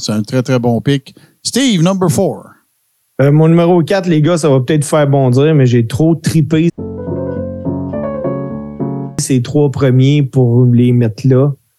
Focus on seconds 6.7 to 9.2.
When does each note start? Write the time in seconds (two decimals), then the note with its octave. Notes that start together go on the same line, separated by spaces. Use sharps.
6.78 F#1 A4
6.98 B4
7.07 F#2 C#3 F#3
7.16 C5
7.27 B4
7.35 F#1 C5
7.65 F#2 C#3 F#3
7.93 D2 D5
8.03 C#5
8.14 C5
8.22 C#3 F#3 A3 C#5
8.50 D2
8.79 C#3 F#3 A3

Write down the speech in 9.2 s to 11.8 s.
ces trois premiers pour les mettre là.